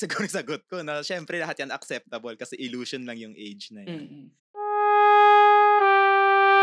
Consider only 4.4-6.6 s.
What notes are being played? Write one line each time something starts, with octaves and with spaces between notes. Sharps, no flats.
G#4
G4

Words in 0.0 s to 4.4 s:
yung siguro sagot ko na syempre lahat yan acceptable kasi illusion lang yung age na yan. Mm-hmm.